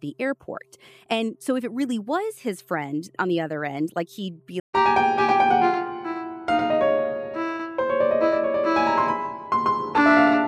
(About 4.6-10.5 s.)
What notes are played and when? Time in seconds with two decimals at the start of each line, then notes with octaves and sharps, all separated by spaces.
4.75 G4 A#5
4.86 G#5
4.96 G5
5.18 G4 G#5
5.29 G5
5.40 G5
5.50 F#5
5.62 F4
6.05 E4
6.48 D#4 F5
6.59 F5
6.70 D#5
6.81 C#5
7.35 E4
7.78 C5
7.90 C#5
8.00 D5
8.11 D#5
8.21 E4 D#5
8.32 D5
8.44 C#5
8.54 D5
8.65 E4
8.76 G#5
8.87 A#5
8.98 C6
9.08 B5
9.52 C6
9.66 C6
9.95 D4 A5
10.06 E5
10.17 F5
10.27 F5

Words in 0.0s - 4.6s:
the airport. And so if it really was his friend on the other end, like he'd be